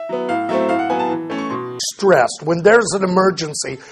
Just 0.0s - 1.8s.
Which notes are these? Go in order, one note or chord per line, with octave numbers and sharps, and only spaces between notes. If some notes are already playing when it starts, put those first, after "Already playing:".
Already playing: E5
F#3 B3
A2 F5
F#3 A3 C4 E5
A2 F5
F#5
F#3 B3 G#5
A5
E3
A3 C#4
C#6
B2 C6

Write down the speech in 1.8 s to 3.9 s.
stressed, when there's an emergency,